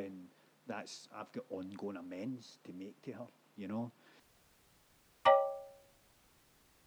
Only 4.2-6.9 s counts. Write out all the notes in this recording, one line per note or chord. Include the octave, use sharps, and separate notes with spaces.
C#5 D#5 G5 A#5 D6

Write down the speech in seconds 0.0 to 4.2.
And that's I've got ongoing amends to make to her, you know.